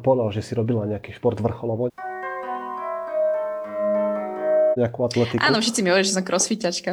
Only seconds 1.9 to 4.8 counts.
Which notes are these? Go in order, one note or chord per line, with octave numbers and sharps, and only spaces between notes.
F#4
C5
B3
C6
E4
D#4
A4
G#2
A4
F#3
D#3